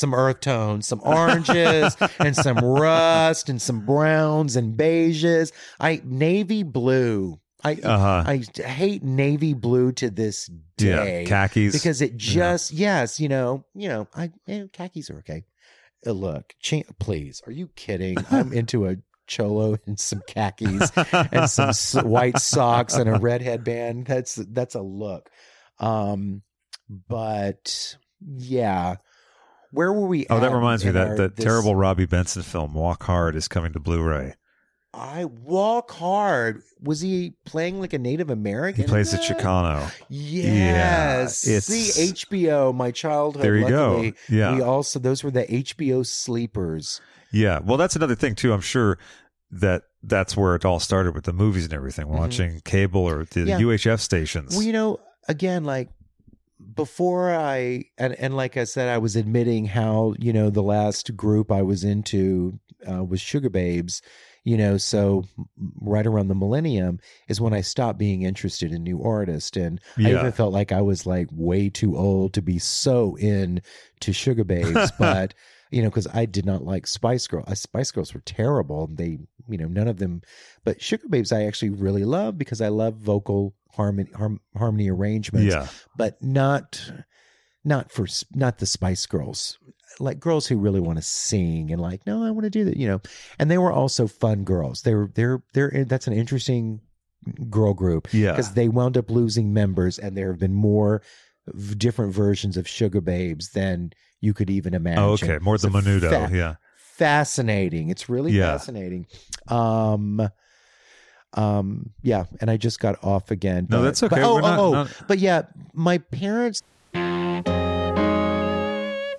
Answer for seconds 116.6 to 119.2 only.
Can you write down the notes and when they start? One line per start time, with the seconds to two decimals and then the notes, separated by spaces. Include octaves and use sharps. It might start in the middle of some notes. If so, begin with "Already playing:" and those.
116.95 F2 F4
117.46 F2 F#3 C4 G#4 D#5
117.97 G#3 D#4 C#5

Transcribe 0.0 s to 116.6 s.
some earth tones, some oranges, and some rust, and some browns and beiges. I navy blue. I Uh-huh. I hate navy blue to this day yeah. Khakis. because it just yes, you know, you know, I eh, khakis are okay. Uh, look, cha- please, are you kidding? I'm into a cholo and some khakis and some white socks and a red headband. That's that's a look. Um, but yeah, where were we? Oh, that reminds me that our- that this- terrible Robby Benson film Walk Hard is coming to Blu-ray. I walk hard. Was he playing like a Native American? He plays a? Chicano. Yes. Yeah, it's- See HBO, my childhood. There you go. Yeah. We also those were the HBO sleepers. Yeah. Well, that's another thing too. I'm sure that that's where it all started with the movies and everything. Watching cable or the Mm-hmm. Yeah. UHF stations. Well, you know, again, like before I and and like I said, I was admitting how you know the last group I was into uh, was Sugababes. You know, so right around the millennium is when I stopped being interested in new artists, and I even felt like I was like way too old to be so in to Sugababes, but. You know, because I did not like Spice Girl. Uh, Spice Girls were terrible. They, you know, none of them. But Sugababes, I actually really love because I love vocal harmony, harm, harmony arrangements yeah. but not not for not the Spice Girls, like girls who really want to sing and like, no, I want to do that, you know. And they were also fun girls. They were they're they're that's an interesting girl group Yeah. because they wound up losing members, and there have been more different versions of Sugababes than you could even imagine. Oh, okay. More It's the Menudo. fa- yeah. fascinating. It's really Yeah. fascinating. Um, um, yeah, and I just got off again. No, that's okay. But, oh, not- oh, oh, not- but yeah, my parents.